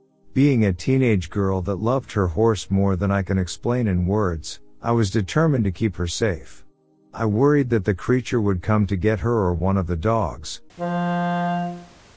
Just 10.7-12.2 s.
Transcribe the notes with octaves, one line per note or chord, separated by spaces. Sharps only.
F3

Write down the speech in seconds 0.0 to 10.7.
Being a teenage girl that loved her horse more than I can explain in words, I was determined to keep her safe. I worried that the creature would come to get her or one of the dogs,